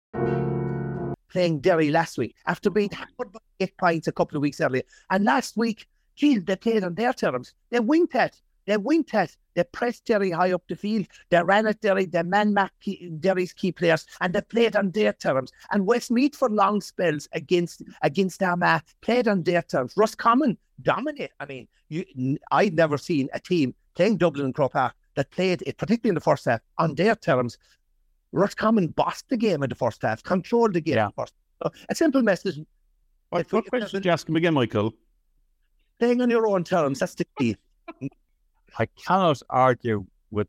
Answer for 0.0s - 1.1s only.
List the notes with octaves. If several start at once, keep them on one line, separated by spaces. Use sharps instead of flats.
C#2 C#3 F3 A3 F#4 A#4
C#3 F3 A3